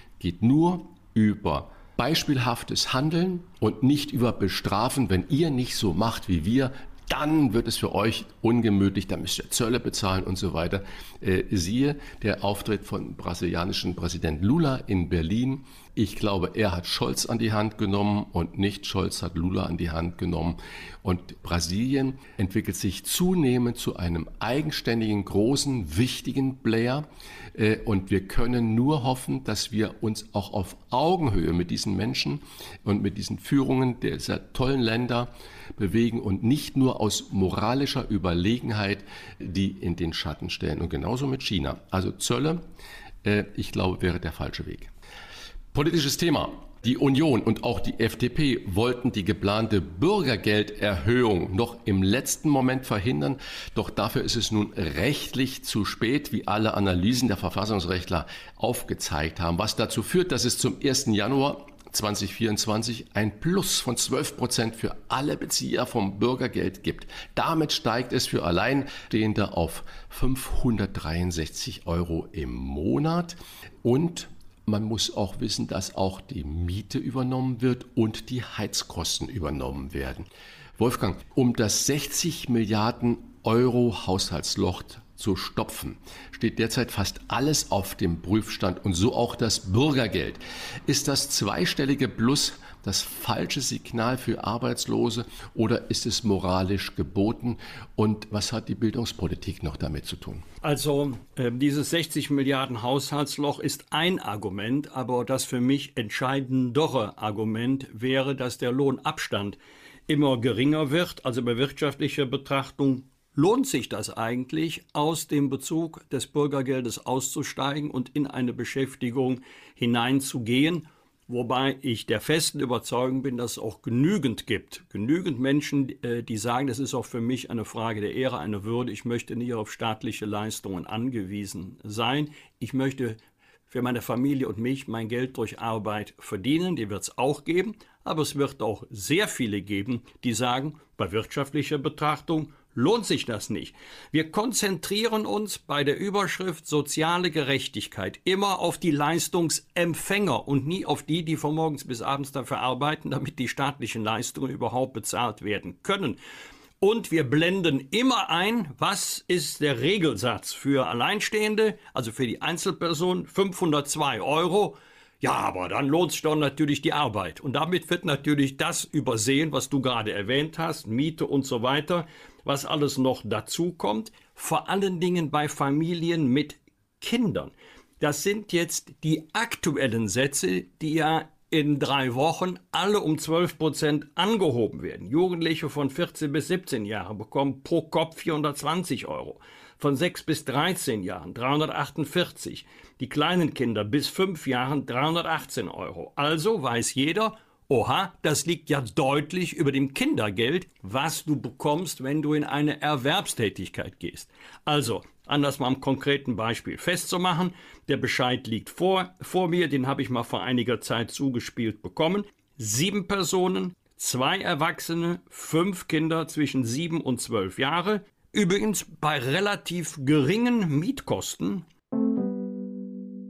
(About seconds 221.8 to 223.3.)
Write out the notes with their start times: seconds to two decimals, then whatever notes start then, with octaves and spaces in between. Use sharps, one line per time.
221.92 A3 C4
222.17 G3 B3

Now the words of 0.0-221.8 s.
Geht nur über beispielhaftes Handeln und nicht über Bestrafen, wenn ihr nicht so macht wie wir, dann wird es für euch ungemütlich, dann müsst ihr Zölle bezahlen und so weiter. Äh, siehe der Auftritt von brasilianischen Präsident Lula in Berlin ich glaube, er hat Scholz an die Hand genommen und nicht Scholz hat Lula an die Hand genommen. Und Brasilien entwickelt sich zunehmend zu einem eigenständigen, großen, wichtigen Player. Äh, und wir können nur hoffen, dass wir uns auch auf Augenhöhe mit diesen Menschen und mit diesen Führungen dieser tollen Länder bewegen und nicht nur aus moralischer Überlegenheit die in den Schatten stellen. Und genauso mit China. Also Zölle, äh, ich glaube, wäre der falsche Weg. Politisches Thema. Die Union und auch die FDP wollten die geplante Bürgergelderhöhung noch im letzten Moment verhindern. Doch dafür ist es nun rechtlich zu spät, wie alle Analysen der Verfassungsrechtler aufgezeigt haben. Was dazu führt, dass es zum 1. Januar 2024 ein Plus von 12 Prozent für alle Bezieher vom Bürgergeld gibt. Damit steigt es für Alleinstehende auf 563 Euro im Monat und man muss auch wissen, dass auch die Miete übernommen wird und die Heizkosten übernommen werden. Wolfgang, um das 60 Milliarden Euro Haushaltsloch zu stopfen, steht derzeit fast alles auf dem Prüfstand und so auch das Bürgergeld. Ist das zweistellige Plus das falsche Signal für Arbeitslose oder ist es moralisch geboten? Und was hat die Bildungspolitik noch damit zu tun? Also äh, dieses 60 Milliarden Haushaltsloch ist ein Argument, aber das für mich entscheidendere Argument wäre, dass der Lohnabstand immer geringer wird. Also bei wirtschaftlicher Betrachtung lohnt sich das eigentlich, aus dem Bezug des Bürgergeldes auszusteigen und in eine Beschäftigung hineinzugehen? Wobei ich der festen Überzeugung bin, dass es auch genügend gibt, genügend Menschen, äh, die sagen, das ist auch für mich eine Frage der Ehre, eine Würde. Ich möchte nicht auf staatliche Leistungen angewiesen sein. Ich möchte für meine Familie und mich mein Geld durch Arbeit verdienen. Die wird es auch geben. Aber es wird auch sehr viele geben, die sagen, bei wirtschaftlicher Betrachtung lohnt sich das nicht. Wir konzentrieren uns bei der Überschrift soziale Gerechtigkeit immer auf die Leistungsempfänger und nie auf die, die von morgens bis abends dafür arbeiten, damit die staatlichen Leistungen überhaupt bezahlt werden können. Und wir blenden immer ein, was ist der Regelsatz für Alleinstehende, also für die Einzelperson, 502 Euro. Ja, aber dann lohnt sich doch natürlich die Arbeit. Und damit wird natürlich das übersehen, was du gerade erwähnt hast, Miete und so weiter, was alles noch dazu kommt. Vor allen Dingen bei Familien mit Kindern. Das sind jetzt die aktuellen Sätze, die ja in drei Wochen alle um 12 Prozent angehoben werden. Jugendliche von 14 bis 17 Jahren bekommen pro Kopf 420 Euro. Von 6 bis 13 Jahren 348. Die kleinen Kinder bis 5 Jahren 318 Euro. Also weiß jeder, Oha, das liegt ja deutlich über dem Kindergeld, was du bekommst, wenn du in eine Erwerbstätigkeit gehst. Also, anders mal am konkreten Beispiel festzumachen, der Bescheid liegt vor, vor mir, den habe ich mal vor einiger Zeit zugespielt bekommen. Sieben Personen, zwei Erwachsene, fünf Kinder zwischen sieben und zwölf Jahre. Übrigens bei relativ geringen Mietkosten,